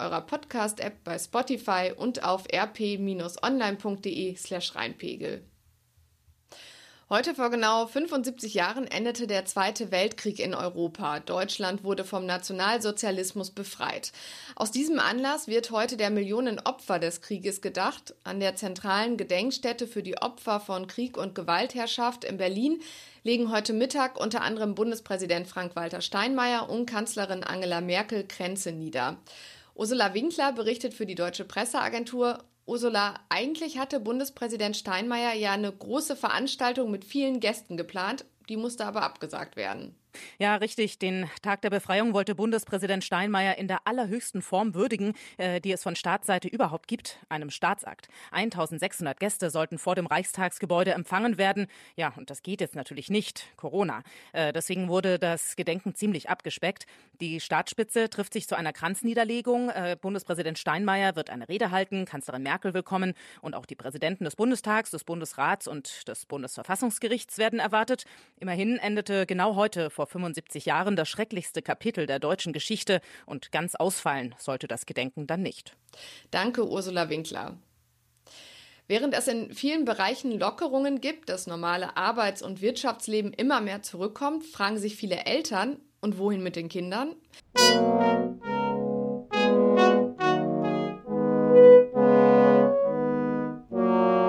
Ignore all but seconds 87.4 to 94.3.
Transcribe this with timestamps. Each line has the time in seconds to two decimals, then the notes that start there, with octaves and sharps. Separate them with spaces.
87.55 B2 F#3 A#3 B4
87.99 A#4
88.42 C#3 G#3 B3 A#4
89.30 A#2 G#3 B3 G#4
89.74 F#4
90.18 D#3 F#3 A#3 F#4
90.62 G#4
91.06 D#3 G#3 B3
91.50 B4
91.94 C#3 G#3 B3
92.38 C#5
92.81 D#3 G#3 B3
93.69 A#2 F#3 A#3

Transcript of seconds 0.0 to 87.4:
eurer Podcast-App bei Spotify und auf rp-online.de slash Rheinpegel. Heute vor genau 75 Jahren endete der Zweite Weltkrieg in Europa. Deutschland wurde vom Nationalsozialismus befreit. Aus diesem Anlass wird heute der Millionen Opfer des Krieges gedacht. An der zentralen Gedenkstätte für die Opfer von Krieg und Gewaltherrschaft in Berlin legen heute Mittag unter anderem Bundespräsident Frank-Walter Steinmeier und Kanzlerin Angela Merkel Kränze nieder. Ursula Winkler berichtet für die Deutsche Presseagentur, Ursula, eigentlich hatte Bundespräsident Steinmeier ja eine große Veranstaltung mit vielen Gästen geplant, die musste aber abgesagt werden. Ja, richtig. Den Tag der Befreiung wollte Bundespräsident Steinmeier in der allerhöchsten Form würdigen, äh, die es von Staatsseite überhaupt gibt, einem Staatsakt. 1600 Gäste sollten vor dem Reichstagsgebäude empfangen werden. Ja, und das geht jetzt natürlich nicht. Corona. Äh, deswegen wurde das Gedenken ziemlich abgespeckt. Die Staatsspitze trifft sich zu einer Kranzniederlegung. Äh, Bundespräsident Steinmeier wird eine Rede halten, Kanzlerin Merkel willkommen und auch die Präsidenten des Bundestags, des Bundesrats und des Bundesverfassungsgerichts werden erwartet. Immerhin endete genau heute vor 75 Jahren das schrecklichste Kapitel der deutschen Geschichte und ganz ausfallen sollte das Gedenken dann nicht. Danke, Ursula Winkler. Während es in vielen Bereichen Lockerungen gibt, das normale Arbeits- und Wirtschaftsleben immer mehr zurückkommt, fragen sich viele Eltern, und wohin mit den Kindern?